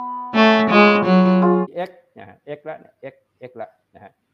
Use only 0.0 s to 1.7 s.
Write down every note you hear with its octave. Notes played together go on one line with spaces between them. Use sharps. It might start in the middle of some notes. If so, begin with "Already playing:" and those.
Already playing: B3
A3 C#4
G#3 F4 G#4
F#3
F4 G#4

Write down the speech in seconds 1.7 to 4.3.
X นะ X ละเนี่ย X X ละนะฮะ